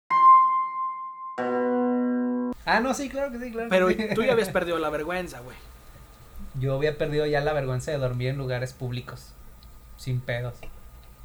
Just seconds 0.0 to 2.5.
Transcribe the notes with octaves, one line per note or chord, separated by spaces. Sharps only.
C6
B2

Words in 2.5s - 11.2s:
ah, no, sí, claro que sí, claro. Pero que sí. tú ya habías perdido la vergüenza, güey. Yo había perdido ya la vergüenza de dormir en lugares públicos, sin pedos.